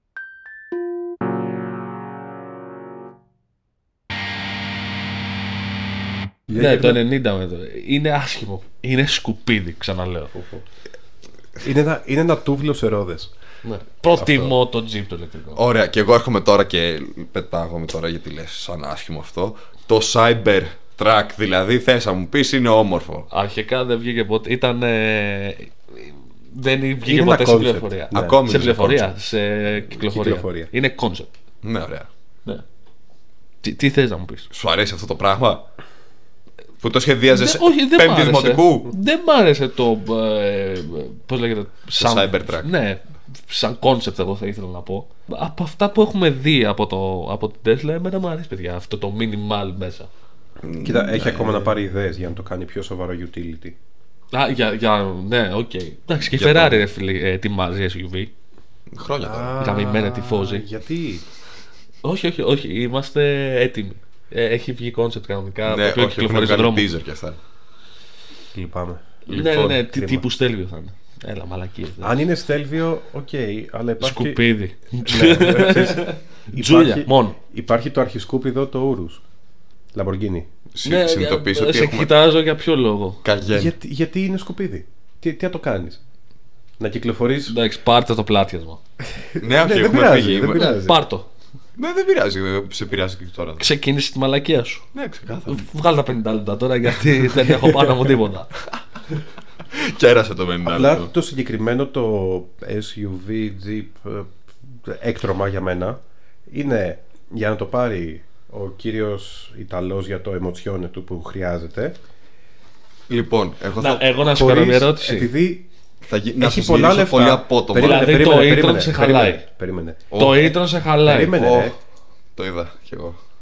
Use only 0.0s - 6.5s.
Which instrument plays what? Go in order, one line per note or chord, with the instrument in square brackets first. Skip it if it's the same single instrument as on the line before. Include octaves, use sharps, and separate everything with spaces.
[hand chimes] G6
A6
F4
[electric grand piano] A#2 C#3 F#3
[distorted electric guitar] G2 A#3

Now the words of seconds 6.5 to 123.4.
Ναι, το 90 με το. Είναι άσχημο. Είναι σκουπίδι, ξαναλέω. Είναι ένα, είναι ένα τούβλο σε ρόδες. Ναι. Προτιμώ το Jeep το ηλεκτρικό. Ωραία, και εγώ έρχομαι τώρα και πετάγομαι τώρα γιατί λες σαν άσχημο αυτό. Το Cyber Truck, δηλαδή θες να μου πεις είναι όμορφο. Αρχικά δεν βγήκε ποτέ. Ήταν. ε, δεν βγήκε Είναι ποτέ ένα σε concept. πληροφορία. Ναι. Ακόμη σε δεν είναι πληροφορία, σε κυκλοφορία. Κυκλοφορία. Είναι concept. Ναι, ωραία. Ναι. Τι, τι θες να μου πεις; Σου αρέσει αυτό το πράγμα; Που το σχεδίαζες Δεν- όχι, δεν μ' πέμπτη άρεσε. δημοτικού; Δεν μ' άρεσε το. Ε, Πώς λέγεται. Cybertruck. Ναι, σαν concept εγώ θα ήθελα να πω. Από αυτά που έχουμε δει από, το, από την Tesla, εμένα μου αρέσει παιδιά αυτό το minimal μέσα. Κοίτα, έχει ακόμα να πάρει ιδέες για να το κάνει πιο σοβαρό utility. Α, για, για, ναι, οκ. Εντάξει, και η Για Ferrari το- ρε φίλε, ε, ετοιμάζει SUV. Χρόνια τώρα. Γαμημένοι τιφόζι. Γιατί; Όχι, όχι, όχι, είμαστε έτοιμοι. Ε, έχει βγει concept κανονικά. το Ναι, οποίο όχι, έχουν κυκλοφορεί στον βγάλει δρόμο. teaser και αυτά. Λυπάμαι. Ναι, ναι, Λοιπόν, ναι, τι κρίμα. τύπου Stelvio θα είναι. Έλα, μαλακίες. ναι. Αν είναι Stelvio, οκ, αλλά υπάρχει. Σκουπίδι. Ναι, ξέρεις, Τζούλια, υπάρχει- μόνο. Υπάρχει το αρχισκούπιδο το Ούρους. Λαμπορκίνη. Συ- Ναι, Συνειδητοποιείς για- ότι σε έχουμε κοιτάζω για ποιο λόγο. καγέν. Γιατί, γιατί είναι σκουπίδι; Τι, τι να το κάνεις; Να κυκλοφορεί. Εντάξει, πάρτε το πλάτιασμα. Ναι, όχι, δεν έχουμε πειράζει, φύγει. δεν πειράζει. Πάρτο. Ναι, δεν πειράζει. Σε πειράζει και τώρα. Ξεκίνησε τη μαλακία σου. Ναι, ξεκάθαρα. Βγάλε τα 50 λεπτά τώρα γιατί δεν έχω πάνω μου τίποτα. Κέρασε το 50 Απλά λεπτό. το συγκεκριμένο το SUV Jeep ε, έκτρωμα για μένα είναι για να το πάρει ο κύριος Ιταλός για το εμοτσιόνε του που χρειάζεται. Λοιπόν, εγώ Να, θα, εγώ να σου κάνω μια Χωρίς- ερώτηση. Επειδή θα γι- να έχει σου πολλά ζητήσω λεφτά. πολύ απότομα. Περίμενε, Δηλαδή, το περίμενε, intro περίμενε, σε περίμενε, χαλάει. Περίμενε. Το intro σε χαλάει. Περίμενε, Ω, ρε. Το είδα κι εγώ.